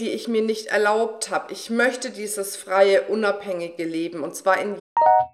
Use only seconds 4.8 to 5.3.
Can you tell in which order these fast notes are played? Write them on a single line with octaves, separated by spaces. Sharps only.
A#5 D#5 F#5